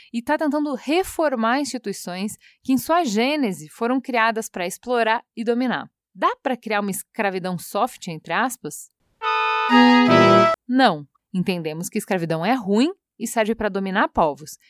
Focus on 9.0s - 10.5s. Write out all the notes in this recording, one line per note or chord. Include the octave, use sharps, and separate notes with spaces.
A4 B4 D#6
B3 G#4 A#5
A#2 E3 G3 D#4 E4 E5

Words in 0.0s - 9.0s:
e está tentando reformar instituições que, em sua gênese, foram criadas para explorar e dominar. Dá para criar uma escravidão soft, entre aspas?